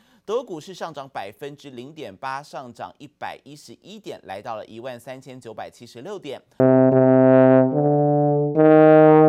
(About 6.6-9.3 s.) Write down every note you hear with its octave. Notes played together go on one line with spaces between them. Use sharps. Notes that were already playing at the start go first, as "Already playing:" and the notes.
Already playing: C3
C3
D3
D#3